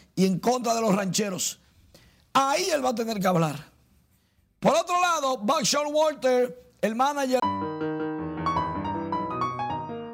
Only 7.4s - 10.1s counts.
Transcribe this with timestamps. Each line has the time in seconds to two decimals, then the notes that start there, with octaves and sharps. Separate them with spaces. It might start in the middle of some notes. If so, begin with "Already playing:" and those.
7.42 G2 B5
7.61 D#3
7.81 D#3
8.00 D#3
8.19 E2
8.37 E2
8.46 C#6
8.56 G#1 B5
8.75 G2
8.85 A#5
8.94 E3
9.12 B1 B5
9.30 B2 D#6
9.41 C#6
9.51 B2
9.59 G#5
9.70 G#1 A#5
9.89 A#3